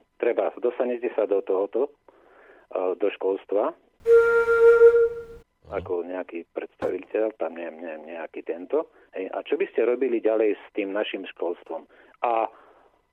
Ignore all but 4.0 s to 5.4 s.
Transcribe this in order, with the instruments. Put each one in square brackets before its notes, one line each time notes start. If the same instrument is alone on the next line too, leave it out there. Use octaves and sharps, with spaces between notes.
[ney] A#4